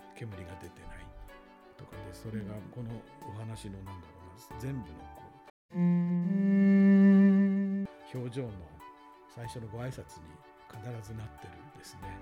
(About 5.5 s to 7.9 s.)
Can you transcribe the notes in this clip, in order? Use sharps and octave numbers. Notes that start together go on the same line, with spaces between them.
F3
G3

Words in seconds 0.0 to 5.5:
煙が出てないとかでそれがこのお話のなんだろうな全部のこ